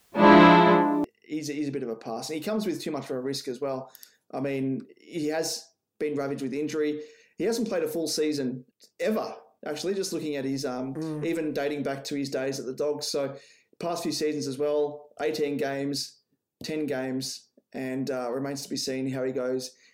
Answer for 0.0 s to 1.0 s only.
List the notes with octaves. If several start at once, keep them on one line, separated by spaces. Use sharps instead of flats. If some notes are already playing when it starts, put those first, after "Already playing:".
F3 G#3 D4 E4